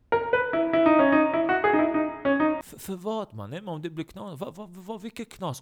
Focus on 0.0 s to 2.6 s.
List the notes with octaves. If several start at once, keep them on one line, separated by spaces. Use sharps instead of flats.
A#4
B4
E4
E4
D#4
C#4
D#4
E4
F#4
G#4
D#4
E4
D#4
C#4
D#4